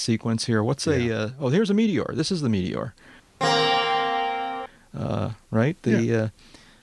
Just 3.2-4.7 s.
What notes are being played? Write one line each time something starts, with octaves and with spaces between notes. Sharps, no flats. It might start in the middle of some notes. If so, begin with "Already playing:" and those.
A#3 C4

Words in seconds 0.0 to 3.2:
sequence here. What's a? Uh, oh, here's a meteor. This is the meteor,